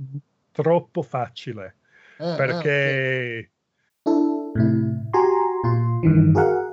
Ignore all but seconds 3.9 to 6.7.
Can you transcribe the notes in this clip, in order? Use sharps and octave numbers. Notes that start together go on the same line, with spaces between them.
D4 E4 A4
A2 C3 E4
F#4 G4 G#5 A#5 C6
A#2 F4 C6
G2 D#3 E3
F#4 G#4 A#4 F5 F#5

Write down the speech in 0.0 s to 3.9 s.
troppo facile ah, ah perché okay.